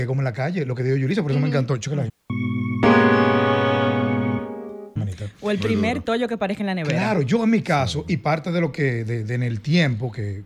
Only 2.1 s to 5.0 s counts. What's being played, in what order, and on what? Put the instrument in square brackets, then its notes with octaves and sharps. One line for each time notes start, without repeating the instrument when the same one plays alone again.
[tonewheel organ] G#2 B2 C#6
[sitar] G#3 G4 [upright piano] A#3 [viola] B3 C#4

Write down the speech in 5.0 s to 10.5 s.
manita. O el primer tollo que aparezca en la nevera. Claro, yo en mi caso, y parte de lo que, de, en el tiempo que,